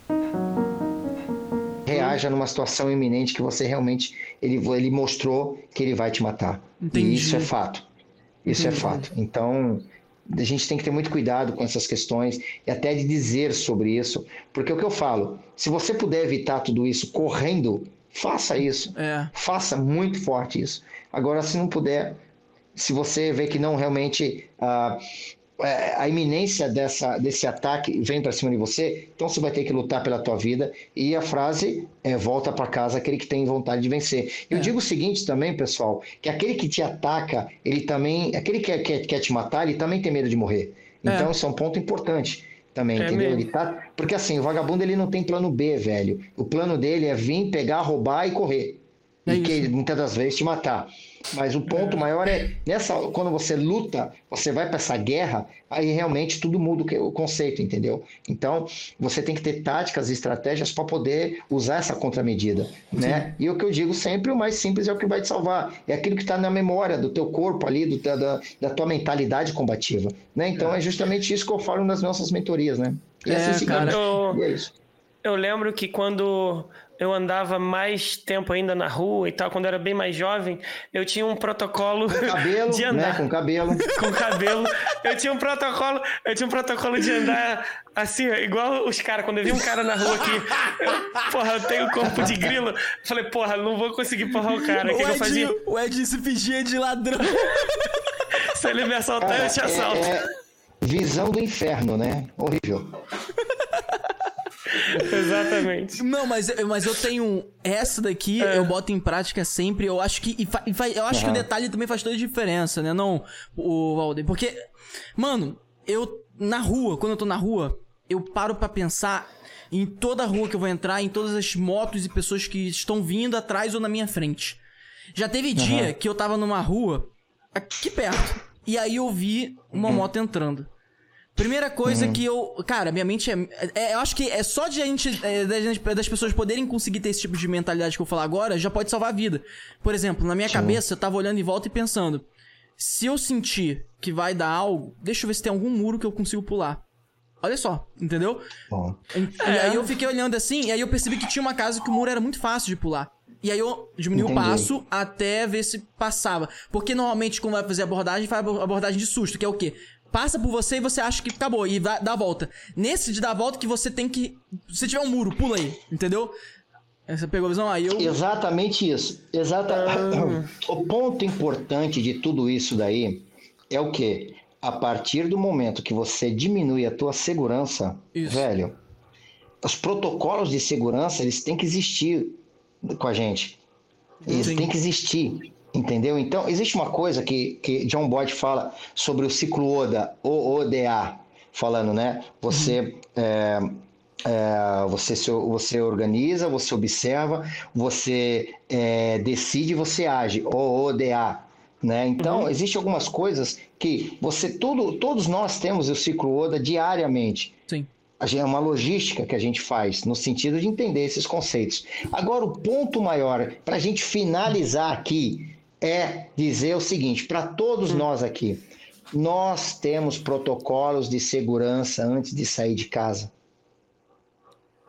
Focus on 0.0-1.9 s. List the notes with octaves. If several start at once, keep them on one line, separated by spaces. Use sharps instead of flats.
D#4
F#3
A#3
D#4
C#4
A#3
A#3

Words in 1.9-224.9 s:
reaja numa situação iminente que você realmente ele, ele mostrou que ele vai te matar. Entendi. E isso é fato. Isso é fato. Então, a gente tem que ter muito cuidado com essas questões e até de dizer sobre isso, porque é o que eu falo, se você puder evitar tudo isso correndo, faça isso. É. Faça muito forte isso. Agora, se não puder, se você vê que não realmente ah, é, a iminência dessa, desse ataque vem para cima de você, então você vai ter que lutar pela tua vida. E a frase é volta para casa aquele que tem vontade de vencer. Eu É. digo o seguinte também, pessoal, que aquele que te ataca, ele também, aquele que quer, quer, te matar, ele também tem medo de morrer. Então, É. isso é um ponto importante também, É entendeu? mesmo. Ele tá, porque assim, o vagabundo ele não tem plano B, velho. O plano dele é vir, pegar, roubar e correr. É e que isso. muitas das vezes te matar. Mas o ponto maior é nessa quando você luta, você vai para essa guerra, aí realmente tudo muda o conceito, entendeu? Então você tem que ter táticas e estratégias para poder usar essa contramedida, né? E o que eu digo sempre, o mais simples é o que vai te salvar. É aquilo que está na memória do teu corpo ali, do, da, da tua mentalidade combativa, né? Então é. justamente isso que eu falo nas nossas mentorias, né? E É, assim cara. Eu, E é isso. eu lembro que quando eu andava mais tempo ainda na rua e tal, quando eu era bem mais jovem, eu tinha um protocolo Cabelo, de né? andar. Com cabelo. com cabelo. Eu tinha um protocolo, eu tinha um protocolo de andar assim, igual os caras, quando eu vi um cara na rua que, eu, porra, eu tenho corpo de grilo, eu falei, porra, não vou conseguir porrar o cara. O que, que eu fazia? O Edinho se fingia de ladrão. Se ele me assaltar, eu te assalto. É, é visão do inferno, né? Horrível. Exatamente. Não, mas, mas eu tenho essa daqui, É. eu boto em prática sempre. Eu acho que e fa- e fa- eu acho que o detalhe também faz toda a diferença, né? Não o Valdir, porque mano, eu na rua, quando eu tô na rua, eu paro pra pensar em toda a rua que eu vou entrar, em todas as motos e pessoas que estão vindo atrás ou na minha frente. Já teve dia que eu tava numa rua aqui perto e aí eu vi uma moto entrando. Primeira coisa que eu. Cara, minha mente é, é- Eu acho que é só de a gente, é, das pessoas poderem conseguir ter esse tipo de mentalidade que eu vou falar agora, já pode salvar a vida. Por exemplo, na minha cabeça, eu tava olhando em volta e pensando: se eu sentir que vai dar algo, deixa eu ver se tem algum muro que eu consigo pular. Olha só, entendeu? Bom, E e aí eu fiquei olhando assim, e aí eu percebi que tinha uma casa que o muro era muito fácil de pular. E aí eu diminui o passo até ver se passava. Porque normalmente quando vai fazer abordagem, faz abo- abordagem de susto, que é o quê? Passa por você e você acha que acabou e vai, dá a volta. Nesse de dar a volta que você tem que. Se tiver um muro, pula aí, entendeu? Você pegou a visão? Aí eu. Exatamente isso. Exata... O ponto importante de tudo isso daí é o quê? A partir do momento que você diminui a tua segurança, Isso. velho, os protocolos de segurança, eles têm que existir com a gente. Eles Sim. têm que existir, entendeu? Então, existe uma coisa que, que John Boyd fala sobre o ciclo ODA, OODA, falando, né? Você... é, é, você, se- você organiza, você observa, você é, decide, você age, OODA. Né? Então, existem algumas coisas que você tudo, todos nós temos o ciclo ODA diariamente. Sim. A gente- É uma logística que a gente faz no sentido de entender esses conceitos. Agora, o ponto maior para a gente finalizar aqui é dizer o seguinte: para todos nós aqui, nós temos protocolos de segurança antes de sair de casa.